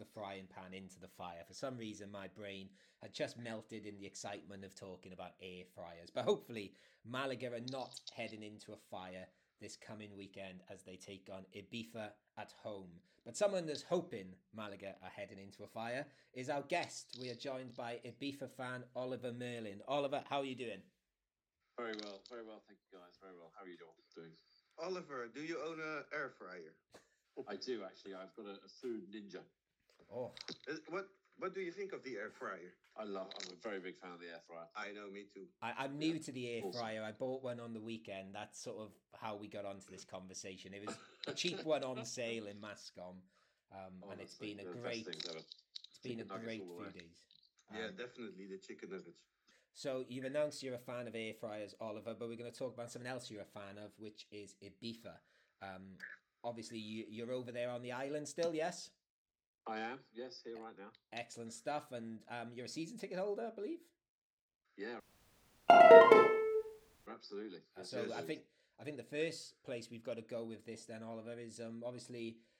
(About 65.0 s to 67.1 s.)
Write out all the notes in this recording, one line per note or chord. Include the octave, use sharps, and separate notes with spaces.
F5
E5
A#4
C6
A4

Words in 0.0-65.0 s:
frying pan into the fire. For some reason, my brain had just melted in the excitement of talking about air fryers. But hopefully, Malaga are not heading into a fire this coming weekend as they take on Ibiza at home. But someone that's hoping Malaga are heading into a fire is our guest. We are joined by Ibiza fan Oliver Merlin. Oliver, how are you doing? Very well, very well. Thank you, guys. Very well. How are you doing? Oliver, do you own an air fryer? I do actually. I've got a, a food ninja. Oh, Uh, What What do you think of the air fryer? I love. I'm a very big fan of the air fryer. I know, me too. I, I'm new to the air Awesome. fryer. I bought one on the weekend. That's sort of how we got onto this conversation. It was a cheap one on sale in Mascom, um, and it's Honestly, been a the best great. things ever. It's been a Chicken nuggets great all the few way. days. Yeah, Um, definitely the chicken nuggets. So you've announced you're a fan of air fryers, Oliver, but we're going to talk about something else you're a fan of, which is Ibiza. Um, obviously, you, you're over there on the island still, yes? I am. Yes, here right now. Excellent stuff, and um, you're a season ticket holder, I believe. Yeah,